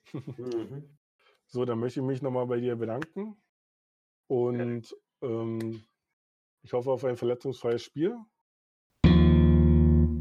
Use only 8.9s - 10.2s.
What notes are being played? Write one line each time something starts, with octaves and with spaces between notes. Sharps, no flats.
D#2 F3